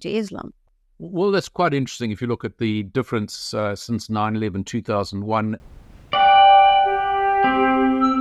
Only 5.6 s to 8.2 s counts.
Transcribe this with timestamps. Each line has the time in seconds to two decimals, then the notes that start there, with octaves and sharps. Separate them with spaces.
6.13 D5 F#5 G5
6.85 G4
7.44 C4
8.01 E6